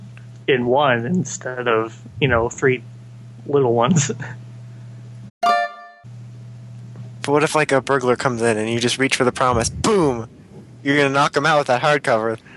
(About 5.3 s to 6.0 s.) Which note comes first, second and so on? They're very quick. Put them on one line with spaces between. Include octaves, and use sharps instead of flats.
F5 D6 D5